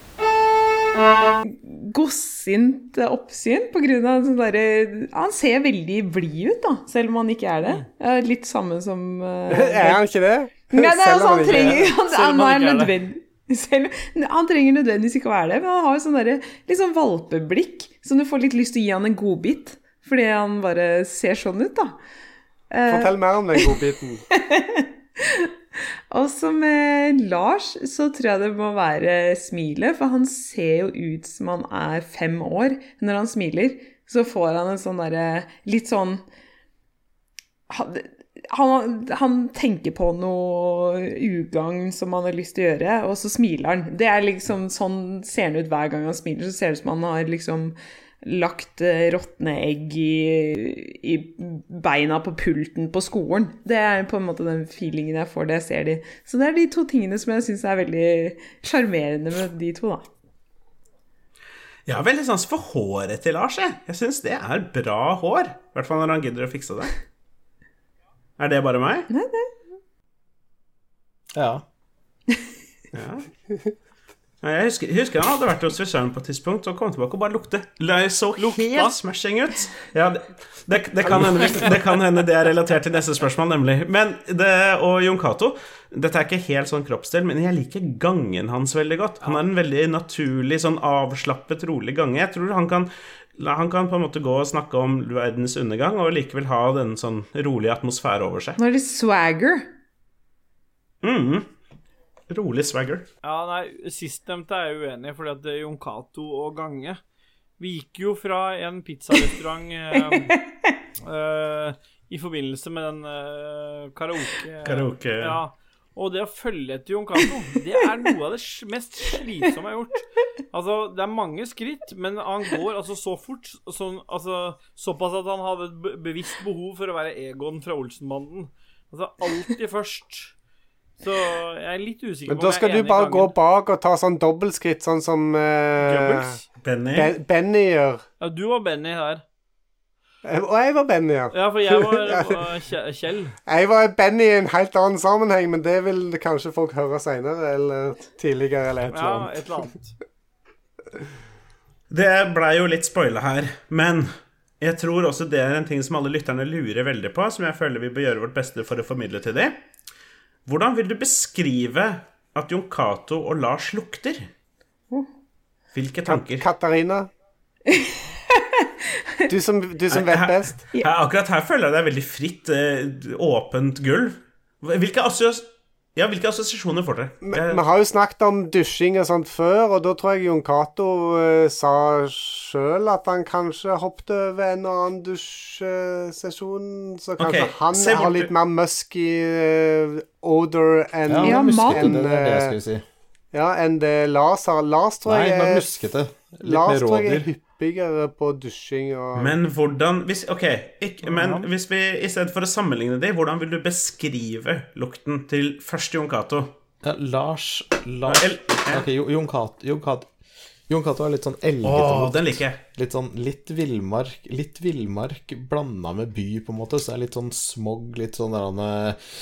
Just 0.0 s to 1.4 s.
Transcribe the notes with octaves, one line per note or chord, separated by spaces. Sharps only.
A4
A3